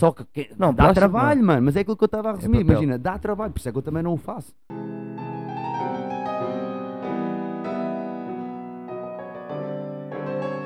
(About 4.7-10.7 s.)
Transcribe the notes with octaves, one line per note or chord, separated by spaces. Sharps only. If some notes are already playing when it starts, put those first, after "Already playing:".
Already playing: C3 E3 G#3 A5
C3 E3 G#3 A5
G#5
G5
A5
A#5
G5
B2 G3 C4 F#5
G5
G#5
D#5
B2 G3 C4
E3 G3 B3
E3 G3 B3 E5
B2 F#3 B3
B2 F#3 B3 D#5
D#5
C#5
D5
D3 G3 C4 D5
D3 G3 C4 C#5
C5
C#5